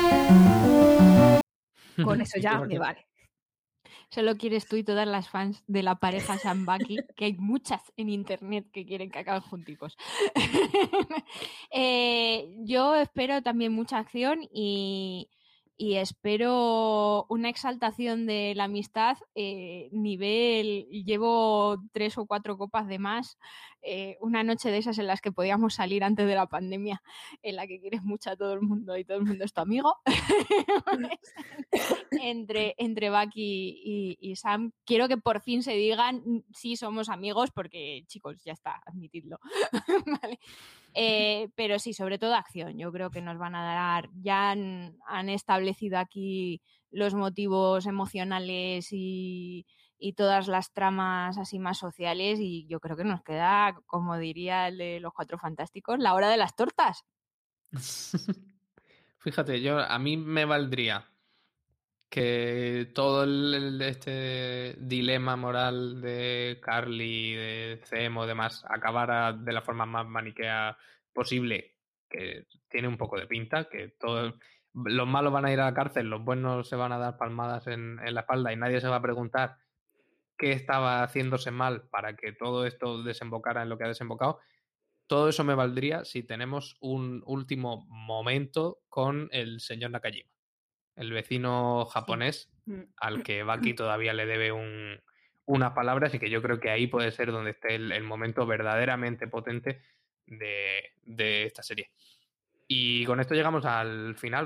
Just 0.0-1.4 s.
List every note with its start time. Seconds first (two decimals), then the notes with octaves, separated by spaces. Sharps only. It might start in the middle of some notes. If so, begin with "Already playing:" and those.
Already playing: F4
0.11 C#4
0.29 F#3
0.46 A2
0.63 B3 D4
0.81 E4
0.99 F#3
1.16 B2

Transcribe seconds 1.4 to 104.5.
Con eso ya me vale. Solo quieres tú y todas las fans de la pareja Sam Bucky, que hay muchas en internet que quieren que acaben junticos. Eh, yo espero también mucha acción y, y espero una exaltación de la amistad. eh, nivel, llevo tres o cuatro copas de más. eh, una noche de esas en las que podíamos salir antes de la pandemia, en la que quieres mucho a todo el mundo y todo el mundo es tu amigo. entre, entre Bucky y, Sam. Quiero que por fin se digan "Mm, sí somos amigos, porque chicos, ya está, admitidlo. Eh, pero sí, sobre todo acción. Yo creo que nos van a dar, ya han, han establecido aquí los motivos emocionales y, y todas las tramas así más sociales y yo creo que nos queda, como diría el de los Cuatro Fantásticos, la hora de las tortas. Fíjate, yo a mí me valdría que todo el, este dilema moral de Carly, de Zemo demás acabara de la forma más maniquea posible, que tiene un poco de pinta, que todo, los malos van a ir a la cárcel, los buenos se van a dar palmadas en, en la espalda y nadie se va a preguntar qué estaba haciéndose mal para que todo esto desembocara en lo que ha desembocado. todo eso me valdría si tenemos un último momento con el señor Nakajima, el vecino japonés Mm. al que Baki todavía le debe un, unas palabras y que yo creo que ahí puede ser donde esté el, el momento verdaderamente potente de, de esta serie. Y con esto llegamos al final.